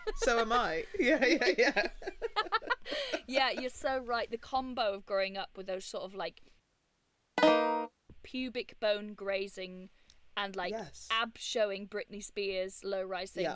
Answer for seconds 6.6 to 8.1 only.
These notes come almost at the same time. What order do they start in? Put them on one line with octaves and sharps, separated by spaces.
B4 D#4 A#3